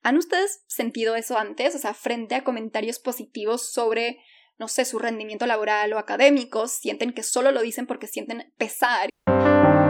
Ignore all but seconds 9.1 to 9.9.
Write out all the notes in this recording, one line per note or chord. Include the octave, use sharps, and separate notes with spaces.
G2 C4
D4
D#3 C4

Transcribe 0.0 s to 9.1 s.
¿Han ustedes sentido eso antes? O sea, frente a comentarios positivos sobre no sé, su rendimiento laboral o académico, sienten que solo lo dicen porque sienten pesar